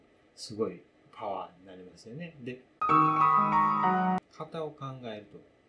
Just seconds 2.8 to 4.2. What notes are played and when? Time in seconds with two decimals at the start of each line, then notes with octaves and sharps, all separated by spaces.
2.81 D#6
2.89 D#3 C#6 E6
3.16 C#6
3.20 B5 D#6
3.37 G#3
3.52 A#5 C#6
3.83 F#3 F#5 A#5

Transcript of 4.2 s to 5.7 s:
型を考えると。